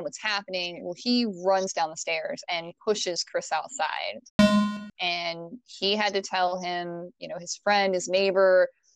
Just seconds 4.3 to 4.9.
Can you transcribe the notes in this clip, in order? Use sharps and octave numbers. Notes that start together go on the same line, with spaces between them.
G#3